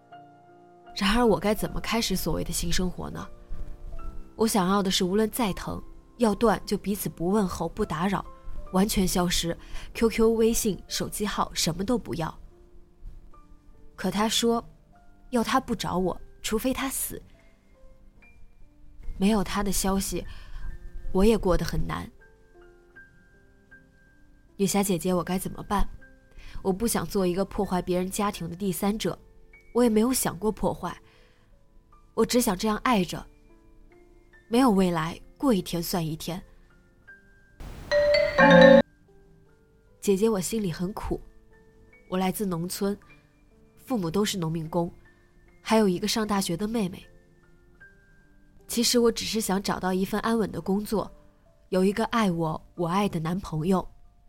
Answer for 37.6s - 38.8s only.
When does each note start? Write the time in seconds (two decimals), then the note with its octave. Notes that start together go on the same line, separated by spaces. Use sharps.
37.91 D5
38.14 D#5
38.38 F3 A#3 C#4 C#5
38.51 C5
38.62 C#5